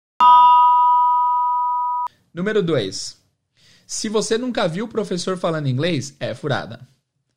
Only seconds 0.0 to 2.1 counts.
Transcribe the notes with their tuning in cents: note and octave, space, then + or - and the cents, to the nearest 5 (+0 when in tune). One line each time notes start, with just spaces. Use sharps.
B5 -15 D#6 +5